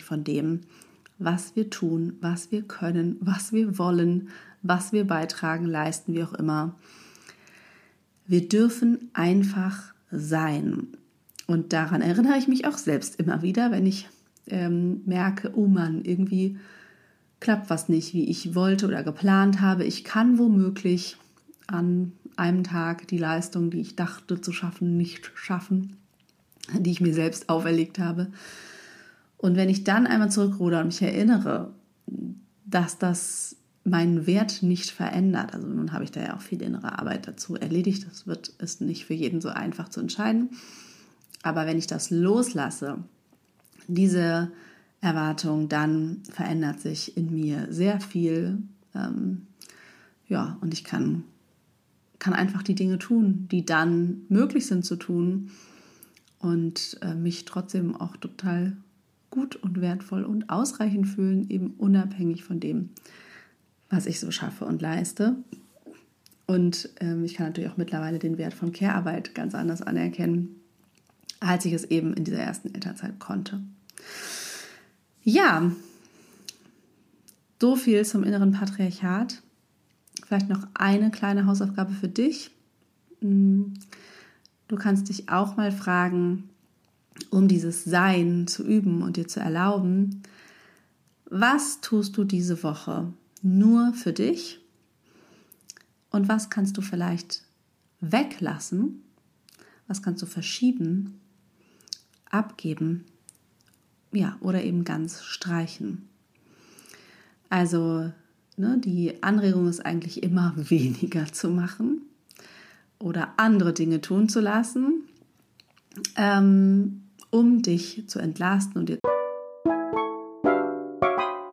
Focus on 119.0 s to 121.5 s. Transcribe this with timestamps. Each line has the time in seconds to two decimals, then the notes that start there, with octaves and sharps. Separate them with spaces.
119.04 B4 D5
119.66 E4 G#5
119.93 A4 C#6
120.44 D4 F#4 G4 B4 E5 F5
121.02 F#4 C#5 E5 F5 C#6 D6
121.18 G5 B5 C6 D#6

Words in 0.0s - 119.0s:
von dem, was wir tun, was wir können, was wir wollen, was wir beitragen, leisten, wie auch immer. Wir dürfen einfach sein. Und daran erinnere ich mich auch selbst immer wieder, wenn ich ähm, merke, oh Mann, irgendwie klappt was nicht, wie ich wollte oder geplant habe. Ich kann womöglich an einem Tag die Leistung, die ich dachte zu schaffen, nicht schaffen, die ich mir selbst auferlegt habe. Und wenn ich dann einmal zurückruder und mich erinnere, dass das meinen Wert nicht verändert. Also nun habe ich da ja auch viel innere Arbeit dazu erledigt. Das wird ist nicht für jeden so einfach zu entscheiden. Aber wenn ich das loslasse, diese Erwartung, dann verändert sich in mir sehr viel. Ähm, ja, und ich kann, kann einfach die Dinge tun, die dann möglich sind zu tun und äh, mich trotzdem auch total gut und wertvoll und ausreichend fühlen, eben unabhängig von dem, was ich so schaffe und leiste. Und ähm, ich kann natürlich auch mittlerweile den Wert von Care-Arbeit ganz anders anerkennen, als ich es eben in dieser ersten Elternzeit konnte. Ja, so viel zum inneren Patriarchat. Vielleicht noch eine kleine Hausaufgabe für dich. Hm, du kannst dich auch mal fragen, um dieses Sein zu üben und dir zu erlauben, was tust du diese Woche, nur für dich? Und was kannst du vielleicht weglassen? Was kannst du verschieben, abgeben? Ja, oder eben ganz streichen. Also, ne, die Anregung ist eigentlich immer weniger zu machen oder andere Dinge tun zu lassen, ähm, um dich zu entlasten und dir